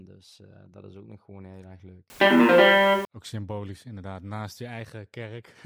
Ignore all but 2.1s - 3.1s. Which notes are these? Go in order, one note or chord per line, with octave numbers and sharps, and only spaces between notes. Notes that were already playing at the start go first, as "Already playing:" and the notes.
G3
E2
A#2
F3
G3